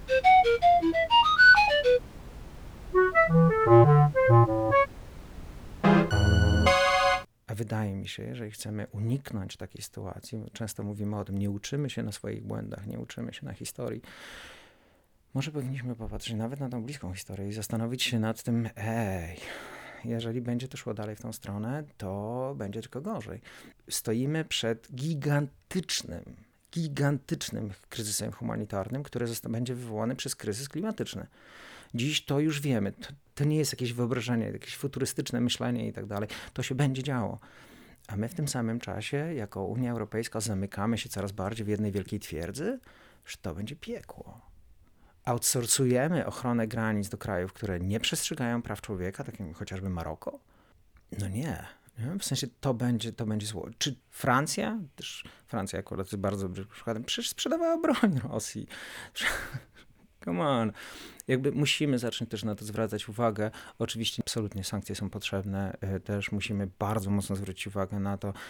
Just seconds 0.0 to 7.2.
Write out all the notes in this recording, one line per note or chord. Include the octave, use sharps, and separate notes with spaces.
C5
F#5
A#4
F5
E4
E5
A#5
D#6
F#6
G#5
D5
B4
F#4
E5
E3
A4
A#2
D3
C5
A#2
A2
C#5
E3 G3 F4 G#4 C5
E2 G#2 F#6
C#5 F#5 C6 D#6 C7